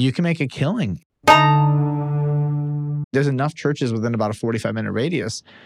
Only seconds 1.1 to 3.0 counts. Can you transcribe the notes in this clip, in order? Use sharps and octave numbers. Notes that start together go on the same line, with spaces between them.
D3 D#4 A5 A#5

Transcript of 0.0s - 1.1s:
you can make a killing.